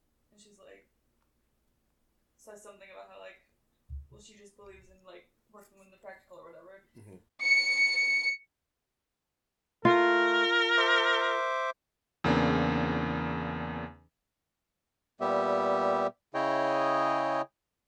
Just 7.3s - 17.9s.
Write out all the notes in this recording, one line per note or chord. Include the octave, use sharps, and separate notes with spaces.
C#7
A3 F4 A#4
C5 E5 D6
E2 C#3 A#3 C4 D4
A#2 G3 B3 G4 E5
C#3 E4 G#4 C#5 D#5 G5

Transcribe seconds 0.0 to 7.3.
and she's like, says something about how like, well she just believes in like working with the practical or whatever. Mhm.